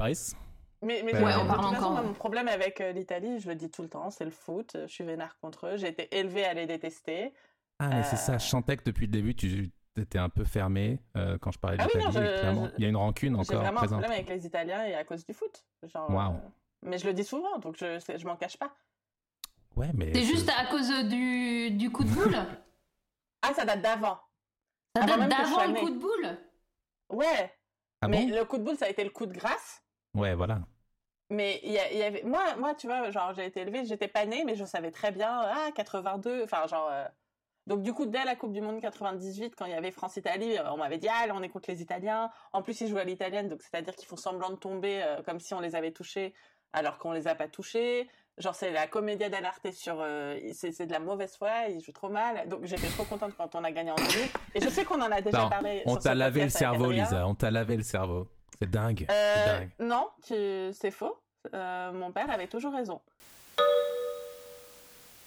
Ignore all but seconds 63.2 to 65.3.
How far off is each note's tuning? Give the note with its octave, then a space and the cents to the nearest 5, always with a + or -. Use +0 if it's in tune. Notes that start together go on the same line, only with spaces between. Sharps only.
B4 -20 D5 -25 D#6 +0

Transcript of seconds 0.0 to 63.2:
Paris. Mais, mais Ouais, je- on de parle toute façon, encore. moi, mon problème avec l'Italie, je le dis tout le temps, c'est le foot. Je suis vénère contre eux. J'ai été élevée à les détester. Ah, mais c'est Euh. ça, je sentais que depuis le début, tu étais un peu fermé euh, quand je parlais Ah oui, non, je- clairement, je- il y a une rancune J'ai encore vraiment un problème avec les Italiens et à cause du foot. Genre, Waouh. euh, Mais je le dis souvent, donc je, je m'en cache pas. Ouais, mais. C'est je- juste à cause du, du coup de boule Ah, ça date d'avant. Ça date d'avant le coup de boule Ouais, Ah mais bon? le coup de boule, ça a été le coup de grâce. Ouais, voilà. Mais il y, y avait moi moi tu vois genre j'ai été élevée j'étais pas née mais je savais très bien ah 82 enfin genre euh, donc du coup dès la Coupe du Monde 98 quand il y avait France Italie euh, on m'avait dit ah là on est contre les Italiens en plus ils jouent à l'italienne donc c'est à dire qu'ils font semblant de tomber euh, comme si on les avait touchés alors qu'on les a pas touchés genre c'est la comédia dell'arte sur euh, c'est de la mauvaise foi ils jouent trop mal donc j'étais trop contente quand on a gagné en 2000 et je sais qu'on en a déjà Non, parlé On t'a lavé le cerveau. Lisa. On t'a lavé le cerveau. C'est dingue. Euh, non, tu... c'est faux. Mon père avait toujours raison.